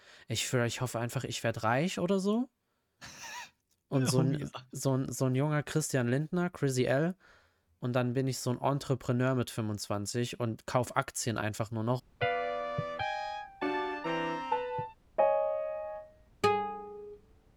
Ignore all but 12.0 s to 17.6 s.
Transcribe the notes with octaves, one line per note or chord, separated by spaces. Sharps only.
E3 B3 B4 D5 F5
D#5 G5 G#5
G3 D4 F#4 F5 A5
E3 C4 A#5
B4 A5
C#5 D#5 G#5
G#4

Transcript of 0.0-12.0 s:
Ich, ich hoffe einfach, ich werde reich oder so. Und so ein, so, ein, so ein junger Christian Lindner, Chrissy L. Und dann bin ich so ein Entrepreneur mit 25 und kauf Aktien einfach nur noch